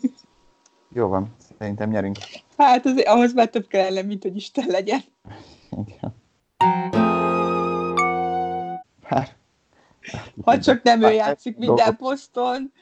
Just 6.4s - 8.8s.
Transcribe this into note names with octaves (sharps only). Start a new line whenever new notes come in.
F3 F#3 F#4 G5 A#5
F2 F3 A3 C4 G#4 A#4 D#6
F#5 D6 C#7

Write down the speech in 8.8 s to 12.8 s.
Bár, Ha csak nem ő Bár- játszik minden dolgok- poszton.